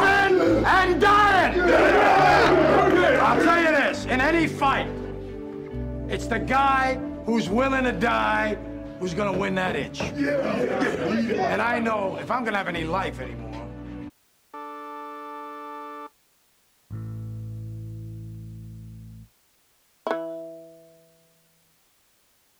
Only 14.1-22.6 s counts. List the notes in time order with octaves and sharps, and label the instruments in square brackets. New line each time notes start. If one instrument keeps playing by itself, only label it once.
[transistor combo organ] D4 A4
[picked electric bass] A1 A2 E3
[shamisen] E3 E4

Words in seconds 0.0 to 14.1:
and dying. I'll tell you this, in any fight, it's the guy who's willing to die who's gonna win that inch. And I know if I'm gonna have any life anymore,